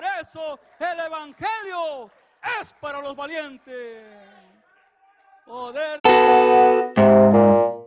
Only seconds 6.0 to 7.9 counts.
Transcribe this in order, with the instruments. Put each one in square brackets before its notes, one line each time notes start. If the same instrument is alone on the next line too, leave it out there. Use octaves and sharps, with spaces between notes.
[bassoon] B3 [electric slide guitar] F#4 A4
[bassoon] B3
[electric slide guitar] G#2 [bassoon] C3
[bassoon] A#2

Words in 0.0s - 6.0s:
eso el Evangelio es para los valientes. Poder